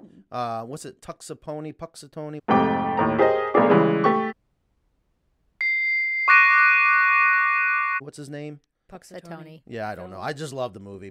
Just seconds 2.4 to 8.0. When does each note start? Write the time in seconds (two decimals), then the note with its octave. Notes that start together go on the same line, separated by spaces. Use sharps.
2.48 F2 G#2 C3 A3 G5 D6
2.97 D#2 A2 A#5
3.19 G4 G#4 A#4 C5 D#5
3.54 B1 A3 A#3 D4 G#4 D6
3.70 C#3 E3 G3 G#3
4.04 A3 G4 C#6
5.61 C7
6.28 C#6 D6 F#6 A#6 D7 D#7